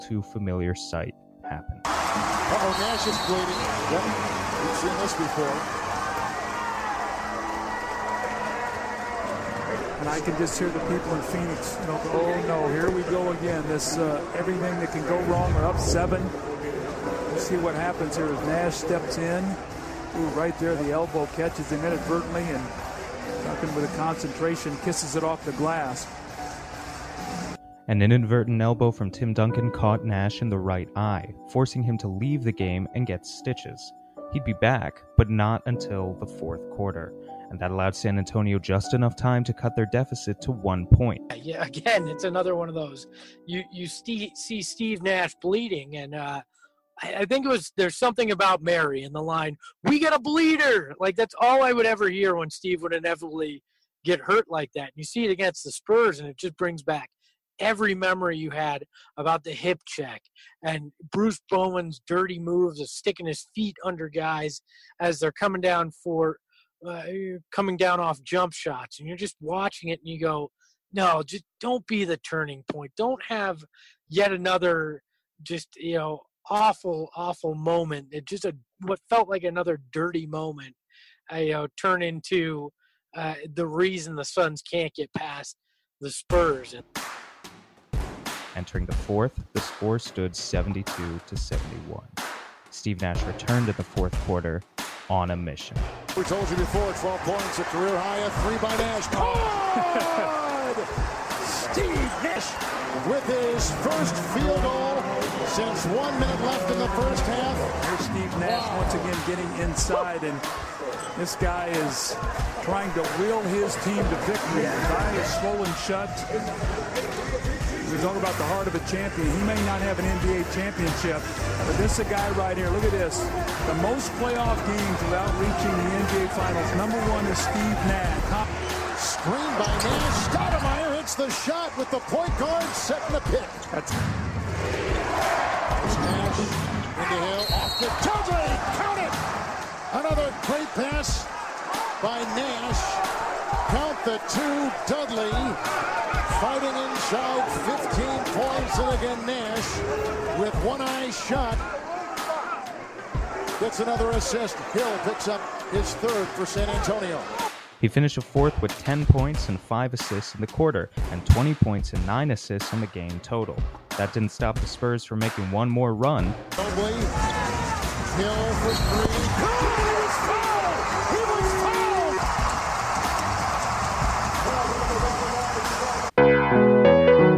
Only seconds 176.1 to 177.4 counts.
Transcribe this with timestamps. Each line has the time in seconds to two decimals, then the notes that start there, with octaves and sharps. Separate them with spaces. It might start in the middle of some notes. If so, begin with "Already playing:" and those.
176.18 C#2 B4
176.51 B2 G#3
176.85 E2 C#5
177.08 B4
177.19 D#3 F#3